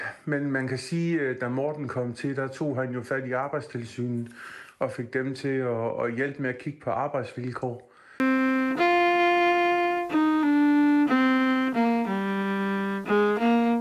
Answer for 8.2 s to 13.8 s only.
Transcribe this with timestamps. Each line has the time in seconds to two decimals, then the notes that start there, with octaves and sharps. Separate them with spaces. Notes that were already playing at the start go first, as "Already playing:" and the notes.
Already playing: C4
8.78 F4
10.10 D#4
10.43 D4
11.08 C4
11.74 A#3
12.08 G3
13.06 G#3
13.39 A#3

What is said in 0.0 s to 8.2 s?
men man kan sige, at da Morten kom til, der tog han jo fat i arbejdstilsynet og fik dem til at, at hjælpe med at kigge på arbejdsvilkår.